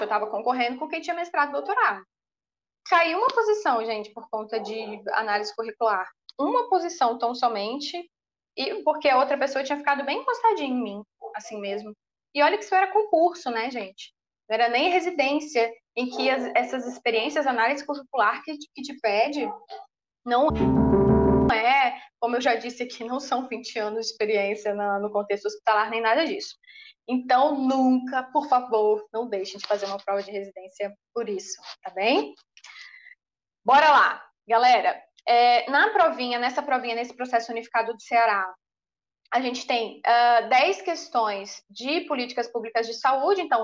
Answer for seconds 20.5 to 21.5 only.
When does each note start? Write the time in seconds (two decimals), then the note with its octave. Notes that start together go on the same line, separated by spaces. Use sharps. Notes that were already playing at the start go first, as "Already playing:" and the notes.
Already playing: D2
20.60 C3 G3
20.76 D2
20.92 C3 G3
21.09 D2
21.25 C3 G3